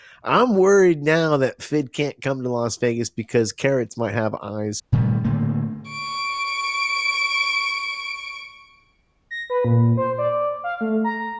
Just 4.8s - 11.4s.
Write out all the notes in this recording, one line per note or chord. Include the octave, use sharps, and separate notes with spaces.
A#2 D#3 G3 A3
A2 D3 A3 A#3
C#6 D7
A#6
B4
A#2
C5
D5
F5
A3
A#5